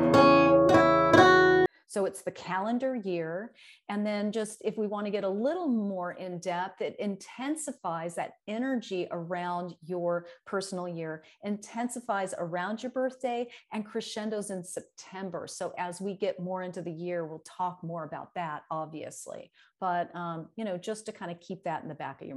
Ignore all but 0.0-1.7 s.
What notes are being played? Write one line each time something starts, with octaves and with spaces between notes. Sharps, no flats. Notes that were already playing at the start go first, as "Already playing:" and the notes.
Already playing: E2 C#3 E3
C#4
F#4
E4
E4
F#4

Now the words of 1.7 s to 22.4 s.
so it's the calendar year. And then just if we want to get a little more in depth, it intensifies that energy around your personal year, intensifies around your birthday and crescendos in September. So as we get more into the year, we'll talk more about that, obviously. But, um, you know, just to kind of keep that in the back of your